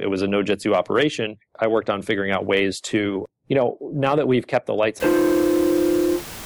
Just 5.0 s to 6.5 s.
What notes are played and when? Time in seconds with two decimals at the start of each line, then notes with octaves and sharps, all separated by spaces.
5.02 D#4 F4 A4 B4 C5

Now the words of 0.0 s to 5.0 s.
It was a Nodejitsu operation. I worked on figuring out ways to, you know, now that we've kept the lights